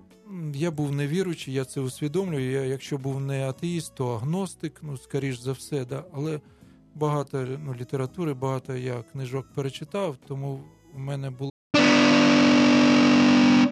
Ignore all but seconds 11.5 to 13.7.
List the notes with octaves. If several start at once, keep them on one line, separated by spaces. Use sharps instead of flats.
B3 D4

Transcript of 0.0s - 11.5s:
я був невіруючий, я це усвідомлюю. Я, Якщо був не атеїст, то агностик, ну, скоріш за все, да, але багато ну, літератури, багато я книжок перечитав, тому в мене